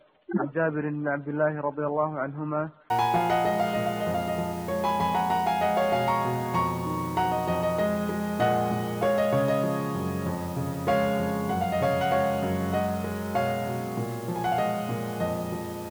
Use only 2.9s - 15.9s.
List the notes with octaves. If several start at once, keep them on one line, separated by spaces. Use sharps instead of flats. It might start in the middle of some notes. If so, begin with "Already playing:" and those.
Already playing: A#2 F#5 A#5
G#5 B5
F3 F5 G#5
D#5 F#5
G#3 D#5
F5
A#2 D#5
F5
D#5
F2
F5
D#5
F3
G#3 C#5
G#5 B5
F2 G#5 B5
F#5 A#5
G#3 F#5 A#5
F5 G#5
G#3 D#5 F#5
C#5 F5
B2 F5 G#5
A#5 C#6
B2
F2 A#5 C#6
D#3
F#3 F#5 A#5
D#5
F2 D#5
D#5
G#3 D#5
G#3
A#2 D#5 F#5
A#2
G#3 C#5 F5
D#5
C#3 C#5
D#5
F3
F#2
F2
C#3
G#3 C#5 F5
F2
F#2 F#5
F5
D#5
C#3 C#5 F5
F#5
G#3 C#5 F5
F#2
G#3 D#5 F#5
G#3
B2 C#5 F5
B2
A#2
F3
G#5
F#5
F5
G#3 D#5
A#2
F2 D#5
F3